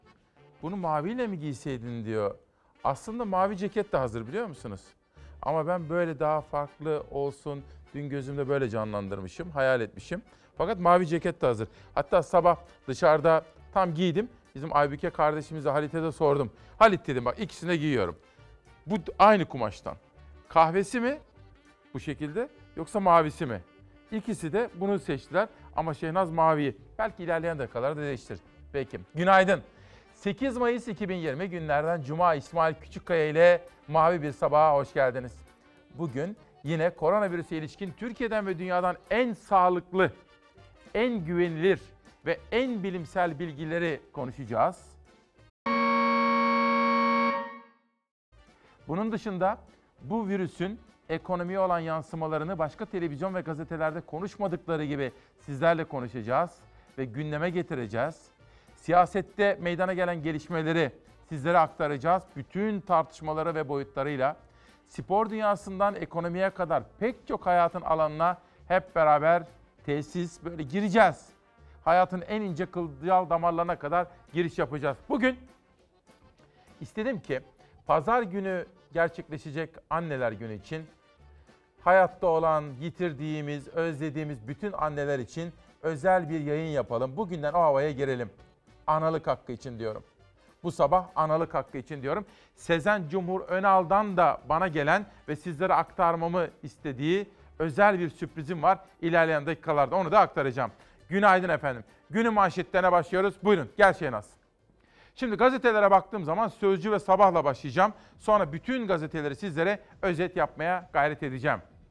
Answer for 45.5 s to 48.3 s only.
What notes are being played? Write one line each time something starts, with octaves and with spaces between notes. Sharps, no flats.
A#3 C#5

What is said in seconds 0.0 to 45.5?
Bunu maviyle mi giyseydin diyor. Aslında mavi ceket de hazır biliyor musunuz? Ama ben böyle daha farklı olsun. Dün gözümde böyle canlandırmışım, hayal etmişim. Fakat mavi ceket de hazır. Hatta sabah dışarıda tam giydim. Bizim Aybüke kardeşimize Halit'e de sordum. Halit dedim bak ikisini de giyiyorum. Bu aynı kumaştan. Kahvesi mi bu şekilde yoksa mavisi mi? İkisi de bunu seçtiler ama Şehnaz maviyi. Belki ilerleyen dakikalarda değiştirir. Peki. Günaydın. 8 Mayıs 2020 günlerden Cuma İsmail Küçükkaya ile Mavi Bir Sabaha hoş geldiniz. Bugün yine koronavirüse ilişkin Türkiye'den ve dünyadan en sağlıklı, en güvenilir ve en bilimsel bilgileri konuşacağız.